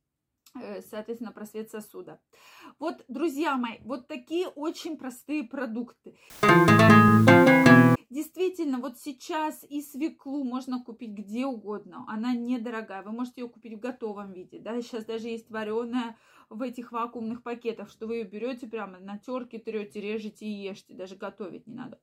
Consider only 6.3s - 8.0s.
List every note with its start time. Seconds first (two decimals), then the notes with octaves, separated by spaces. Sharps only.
6.43 G#3
6.48 E3 F3
6.68 A2 G#3
6.79 A3
6.88 A2 G#3
7.08 A2
7.27 F3 C4
7.46 E3 C4
7.66 B2 E3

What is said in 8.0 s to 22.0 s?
Действительно, вот сейчас и свеклу можно купить где угодно. Она недорогая. Вы можете ее купить в готовом виде. Да? Сейчас даже есть вареная в этих вакуумных пакетах, что вы ее берете прямо на терке, трете, режете и ешьте. Даже готовить не надо.